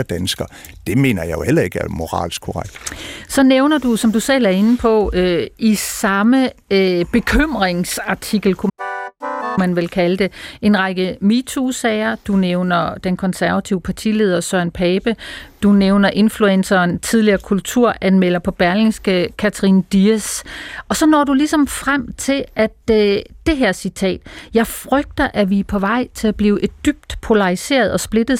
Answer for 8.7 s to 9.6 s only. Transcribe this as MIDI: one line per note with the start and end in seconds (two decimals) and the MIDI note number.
8.80 9.07 67
8.80 9.07 71
8.80 9.07 74
8.80 9.07 78
9.22 9.41 60
9.22 9.41 62
9.22 9.41 71
9.41 9.55 57
9.41 9.55 59
9.41 9.55 81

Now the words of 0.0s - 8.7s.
danskere. Det mener jeg jo heller ikke er moralsk korrekt. Så nævner du, som du selv er inde på, øh, i samme øh, bekymringsartikel, kunne